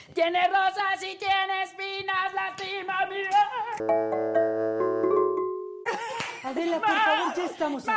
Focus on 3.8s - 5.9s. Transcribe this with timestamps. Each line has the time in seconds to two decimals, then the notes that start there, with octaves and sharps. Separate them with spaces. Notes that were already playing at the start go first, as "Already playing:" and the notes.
Already playing: A2
3.89 E5 G#5
4.12 D5 F#5
4.35 C#5 E5
4.80 F#4
5.03 F#4
5.11 G#4
5.17 F#4
5.37 F#4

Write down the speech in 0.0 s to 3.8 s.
Tiene rosas y tiene espinas, lastima mi